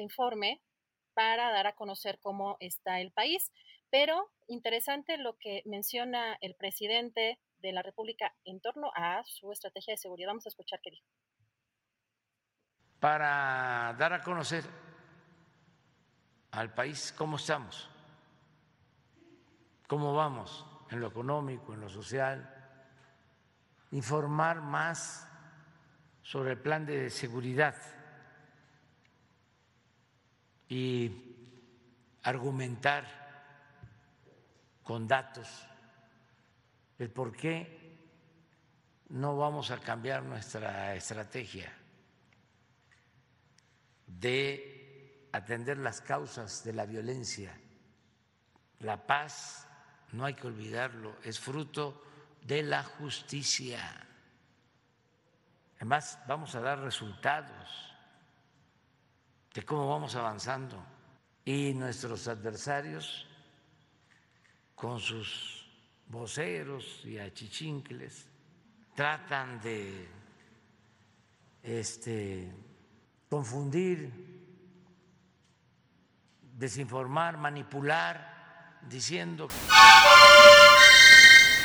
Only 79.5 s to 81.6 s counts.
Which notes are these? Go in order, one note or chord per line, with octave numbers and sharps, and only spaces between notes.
G5 A5 C#6 D#6 F#6
D5 C6 F6
G6 A#6 C7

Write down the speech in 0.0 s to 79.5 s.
informe para dar a conocer cómo está el país. Pero interesante lo que menciona el presidente de la República en torno a su estrategia de seguridad. Vamos a escuchar qué dijo. Para dar a conocer al país cómo estamos, cómo vamos en lo económico, en lo social, informar más sobre el plan de seguridad y argumentar con datos el por qué no vamos a cambiar nuestra estrategia de atender las causas de la violencia. La paz, no hay que olvidarlo, es fruto de la justicia. Además, vamos a dar resultados de cómo vamos avanzando. Y nuestros adversarios, con sus voceros y achichincles, tratan de este, confundir, desinformar, manipular, diciendo